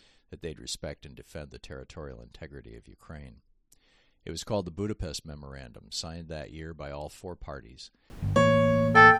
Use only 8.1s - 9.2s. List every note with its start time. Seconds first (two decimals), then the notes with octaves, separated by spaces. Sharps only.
8.22 G1
8.36 A2 E3 A#3 C#5
8.95 A4 G5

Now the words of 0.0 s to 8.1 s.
that they'd respect and defend the territorial integrity of Ukraine. It was called the Budapest Memorandum, signed that year by all four parties,